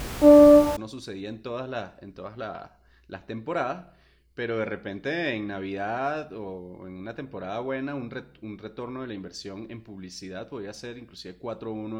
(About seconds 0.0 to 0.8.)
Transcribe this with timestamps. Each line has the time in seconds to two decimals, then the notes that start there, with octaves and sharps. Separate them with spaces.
0.22 D4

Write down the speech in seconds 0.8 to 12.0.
no sucedía en todas, las, en todas las temporadas, pero de repente en Navidad o en una temporada buena, un, un retorno de la inversión en publicidad podía ser inclusive 4 a 1